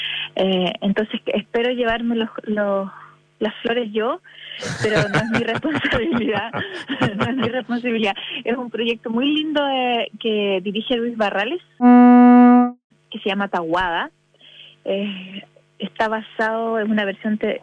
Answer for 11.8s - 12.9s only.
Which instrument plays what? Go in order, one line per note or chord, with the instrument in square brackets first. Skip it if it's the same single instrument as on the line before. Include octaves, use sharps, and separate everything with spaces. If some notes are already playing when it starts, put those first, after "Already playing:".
[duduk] B3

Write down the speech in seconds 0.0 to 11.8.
Eh, entonces espero llevarme los, las flores yo, pero no es mi responsabilidad. no es mi responsabilidad. Es un proyecto muy lindo eh, que dirige Luis Barrales,